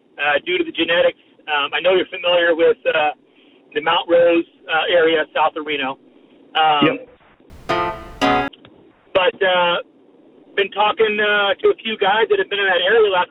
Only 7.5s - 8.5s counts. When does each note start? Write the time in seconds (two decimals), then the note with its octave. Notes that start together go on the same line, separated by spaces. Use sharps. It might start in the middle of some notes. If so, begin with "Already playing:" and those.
7.69 A2 F3 A3
8.21 B2 G#3 B3 C#4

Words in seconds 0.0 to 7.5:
uh, due to the genetics. Um, I know you're familiar with uh, the Mount Rose uh, area south of Reno. Um,